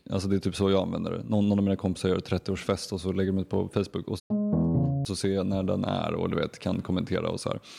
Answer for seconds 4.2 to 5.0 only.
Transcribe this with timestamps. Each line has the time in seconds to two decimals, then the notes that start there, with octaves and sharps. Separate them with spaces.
4.30 G#3
4.52 E2
4.74 C#3